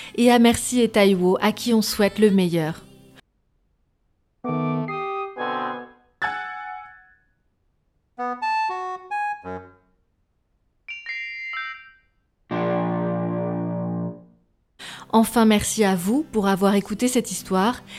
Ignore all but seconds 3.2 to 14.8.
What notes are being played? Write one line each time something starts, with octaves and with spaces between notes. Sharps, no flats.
D#3 A3 B3 D6
G4 D#6 C7
B2 D3 B3 C4 G#5
F#5 G#5 E6 F#6 G#6 A6
B3
A5
F#4
G#5
F#2
D7 F7
A#6 C7
E6 G6
A#2 F3 D4